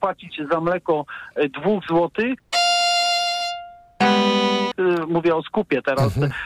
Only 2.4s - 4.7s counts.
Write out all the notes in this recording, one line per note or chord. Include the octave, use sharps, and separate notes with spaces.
F5
G3 G#3 B3 F#5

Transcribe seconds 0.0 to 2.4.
płacić za mleko e, dwóch złotych.